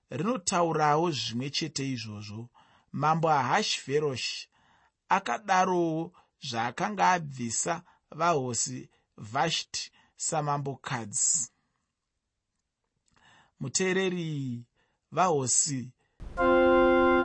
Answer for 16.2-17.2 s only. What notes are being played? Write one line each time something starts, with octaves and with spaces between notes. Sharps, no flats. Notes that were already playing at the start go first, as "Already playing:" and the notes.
C4 F4 C5 F5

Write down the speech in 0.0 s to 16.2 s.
rinotaurawo zvimwe chete izvozvo. Mambo ahashveroshi akadarowo zvaakanga abvisa vahosi vashti samambokadzi muteereri vahosi